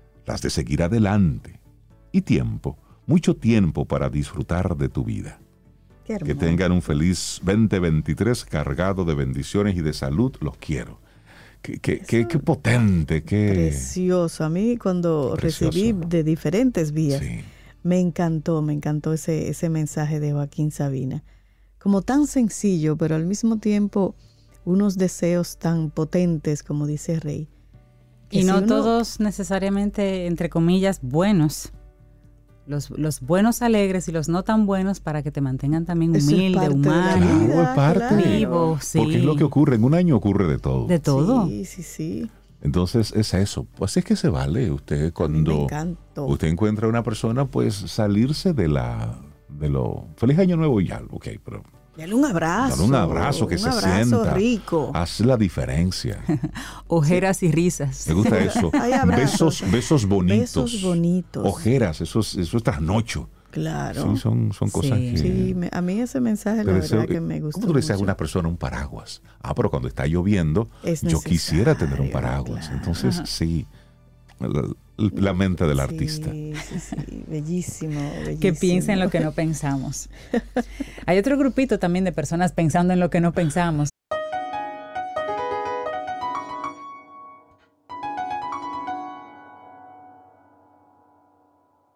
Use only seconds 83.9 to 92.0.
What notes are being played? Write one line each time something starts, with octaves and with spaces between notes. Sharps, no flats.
D#5
F#5
G#5
F#5
D#5
G#4
B4
G#4
B4
D#5
F#5
F#5
B5
C#6
B5
C#6
B5
G#5
F#5
G#5
B5
C#6
B5
B5
F#5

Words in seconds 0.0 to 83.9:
Las de seguir adelante. Y tiempo, mucho tiempo para disfrutar de tu vida. Que tengan un feliz 2023 cargado de bendiciones y de salud. Los quiero. Qué, qué- qué- qué potente, qué... Precioso. A mí cuando Precioso. recibí de diferentes vías, Sí. me encantó, me encantó ese, ese mensaje de Joaquín Sabina. Como tan sencillo, pero al mismo tiempo unos deseos tan potentes, como dice Rey. Y si no uno- todos necesariamente, entre comillas, buenos. Los, los buenos alegres y los no tan buenos para que te mantengan también es humilde, la humano, Claro, es parte. claro. vivo, sí. Porque es lo que ocurre. En un año ocurre de todo. de todo. Sí, sí, sí. Entonces es eso. Pues es que se vale usted Me cuando usted encuentra a una persona, pues salirse de la de lo feliz año nuevo y ya, ok, pero Dale un abrazo. dar un abrazo que un se abrazo sienta, rico. haz la diferencia. Ojeras y risas. Me gusta eso. Besos, besos bonitos, Besos bonitos. ojeras, eso es, eso es trasnocho. Claro. Sí, son, son cosas Sí. que Sí, me- a mí ese mensaje la verdad que me gustó. ¿Cómo tú le dices a una persona un paraguas? Ah, pero cuando está lloviendo, Es yo quisiera tener un paraguas. claro. Entonces, sí, la, mente del artista. Sí, bellísimo, bellísimo. que piensa en lo que no pensamos. Hay otro grupito también de personas pensando en lo que no pensamos.